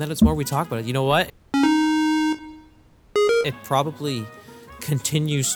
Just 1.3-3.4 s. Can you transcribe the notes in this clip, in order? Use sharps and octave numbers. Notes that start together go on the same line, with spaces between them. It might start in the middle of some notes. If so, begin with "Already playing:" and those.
C#4
D#4
G#4
A#4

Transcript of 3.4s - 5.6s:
It probably continues